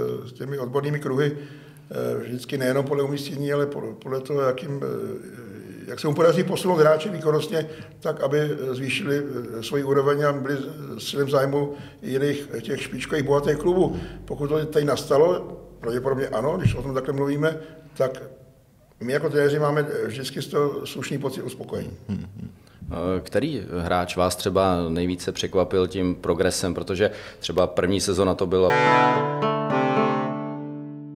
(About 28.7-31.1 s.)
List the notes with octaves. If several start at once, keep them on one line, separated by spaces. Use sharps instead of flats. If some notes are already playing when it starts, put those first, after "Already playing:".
Already playing: B2 D3
E4
D3
A3
C3 D4
A3